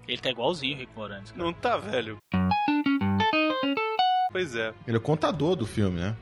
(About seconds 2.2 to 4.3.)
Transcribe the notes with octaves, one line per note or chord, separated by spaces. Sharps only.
F#2
G#5
D4
C#4
G2
A4
D#4
C5
C#4
A4
F#5